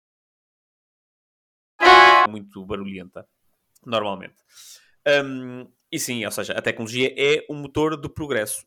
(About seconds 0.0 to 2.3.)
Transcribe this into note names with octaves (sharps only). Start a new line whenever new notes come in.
F4 F#4 D5 E5 G#5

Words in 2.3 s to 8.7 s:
muito barulhenta, normalmente. Um, e sim, ou seja, a tecnologia é o motor do progresso.